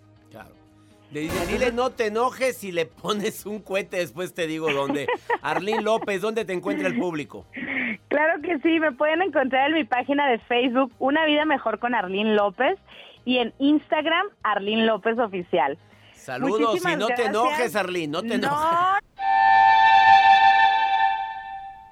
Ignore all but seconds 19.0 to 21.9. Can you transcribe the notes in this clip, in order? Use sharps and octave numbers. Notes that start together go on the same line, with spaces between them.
G5 A5